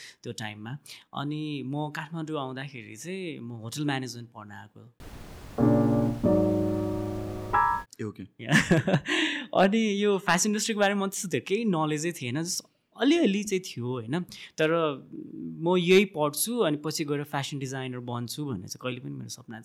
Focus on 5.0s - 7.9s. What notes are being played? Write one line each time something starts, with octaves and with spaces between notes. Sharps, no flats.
A#2 C#3 D4
G#2 F#3 D5
G#5 A#5 B5 D6 E6 G#6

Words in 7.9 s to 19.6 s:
ओके। अनि यो फेसन इन्डस्ट्रीको बारेमा म त्यस्तो धेरै केही नलेजै थिएन जस्ट अलिअलि चाहिँ थियो होइन। तर म यही पढ्छु अनि पछि गएर फेसन डिजाइनर बन्छु भन्ने चाहिँ कहिले पनि मेरो सपना